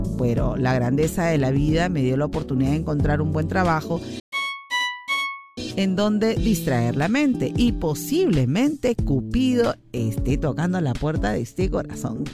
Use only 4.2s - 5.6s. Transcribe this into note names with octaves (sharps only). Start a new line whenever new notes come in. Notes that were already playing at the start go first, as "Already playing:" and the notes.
C#6
B5
C#6